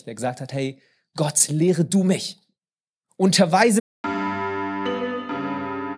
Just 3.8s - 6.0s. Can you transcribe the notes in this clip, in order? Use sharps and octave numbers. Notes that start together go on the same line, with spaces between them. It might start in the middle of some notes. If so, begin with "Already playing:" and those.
G2
B3 F#7
G2 C#3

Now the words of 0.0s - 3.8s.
der gesagt hat, hey, Gott, lehre du mich. Unterweise